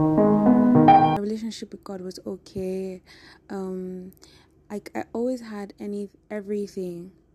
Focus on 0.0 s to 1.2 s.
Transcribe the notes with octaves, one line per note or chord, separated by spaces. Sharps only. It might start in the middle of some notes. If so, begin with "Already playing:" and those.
Already playing: D#3
G#3
B3
D#3
G5